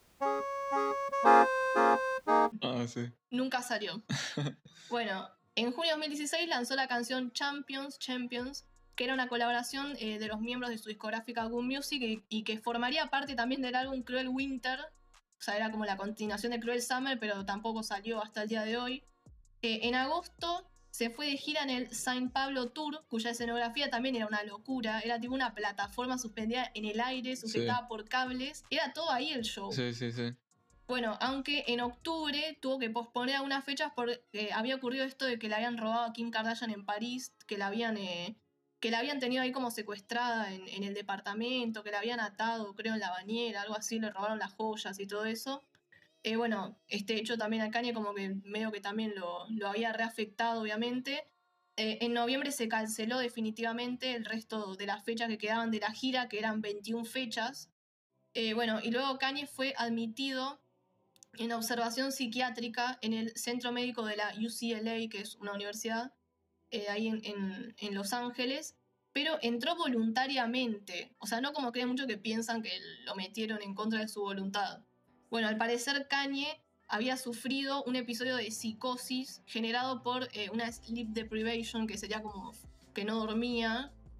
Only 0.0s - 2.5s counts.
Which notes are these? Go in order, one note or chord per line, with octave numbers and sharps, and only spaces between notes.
C#4 G#4 C#5
C#4 G#4
C#5
A#3 C#4 F4 G#4 C5
A#3 C#4 F4 G#4
A#3 D#4 G#4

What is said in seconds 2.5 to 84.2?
Ah, sí. Nunca salió. bueno, en junio de 2016 lanzó la canción Champions, Champions, que era una colaboración eh, de los miembros de su discográfica Good Music y, que formaría parte también del álbum Cruel Winter. O sea, era como la continuación de Cruel Summer, pero tampoco salió hasta el día de hoy. Eh, en agosto se fue de gira en el Saint Pablo Tour, cuya escenografía también era una locura. Era tipo una plataforma suspendida en el aire, sujetada por cables. Era todo ahí el show. Sí, sí, sí. Bueno, aunque en octubre tuvo que posponer algunas fechas porque eh, había ocurrido esto de que le habían robado a Kim Kardashian en París, que la habían que la habían tenido ahí como secuestrada en, el departamento, que la habían atado, creo, en la bañera, algo así, le robaron las joyas y todo eso. Eh, bueno, este hecho también a Kanye como que medio que también lo, había reafectado, obviamente. Eh, en noviembre se canceló definitivamente el resto de las fechas que quedaban de la gira, que eran 21 fechas. Eh, bueno, y luego Kanye fue admitido en observación psiquiátrica en el Centro Médico de la UCLA, que es una universidad, eh, ahí en, Los Ángeles, pero entró voluntariamente. O sea, no como creen mucho que piensan que lo metieron en contra de su voluntad. Bueno, al parecer Kanye había sufrido un episodio de psicosis generado por eh, una sleep deprivation, que sería como que no dormía,